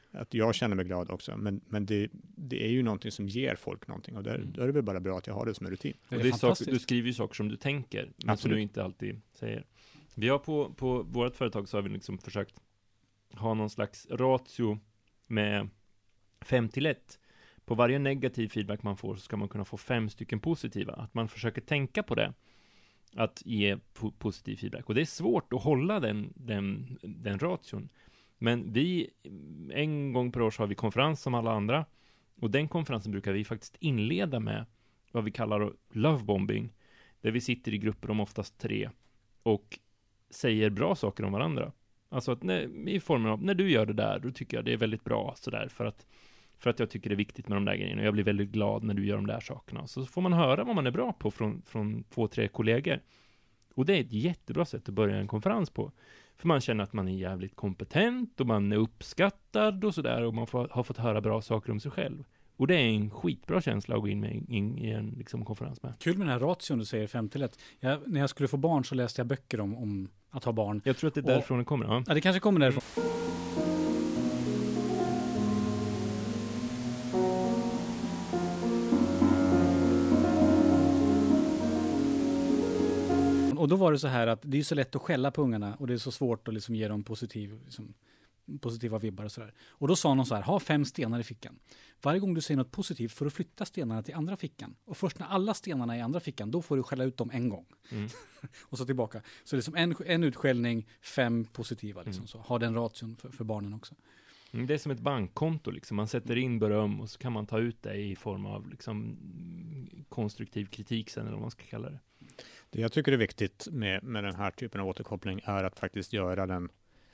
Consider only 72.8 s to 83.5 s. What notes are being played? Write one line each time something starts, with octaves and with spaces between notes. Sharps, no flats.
F2 A#4
F2
F3 D#4
A#3
B2
G#3
G#3 F4
F#4
F4
B2
G#2
G#2
F#3
A#3
B2
B2
F#3 F#4
A#3
F2
F2
F3 F4
A#3
F#2
F#2
F3 F4
A#3
F#2 D#4
F4
F#2 D#4
D#3 F4
G#3 F4
F#2 D#4
A#3 D#4
F4
C#3
F#3
F#2 G#4
A#4
G#4
F#2
C#3 F4